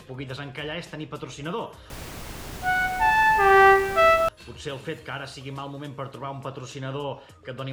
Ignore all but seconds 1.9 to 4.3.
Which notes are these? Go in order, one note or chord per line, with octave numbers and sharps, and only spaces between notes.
F#5
A5
G4
E5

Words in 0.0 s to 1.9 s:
pugui desencallar és tenir patrocinador.